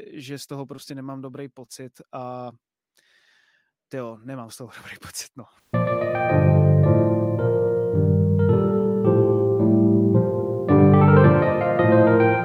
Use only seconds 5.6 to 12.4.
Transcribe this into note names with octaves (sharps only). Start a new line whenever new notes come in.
A#2 F3 D5
D5
D#5
G5
G2 D3 F3 D#5
A2 F3 D5
A#2 F3 A#4
G2 D#3 G3
A#4
A#2 G3 A4
A2 F3 G4
A2 G3
A#2 F3
G2 D3 G3 D5
G4
A4
A#4
C5
A#2 F3 D5
D#5
F5
A2 F3 D#5
C5
A#4
G5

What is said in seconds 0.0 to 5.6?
že z toho prostě nemám dobrý pocit a jo, nemám z toho dobrý pocit, no.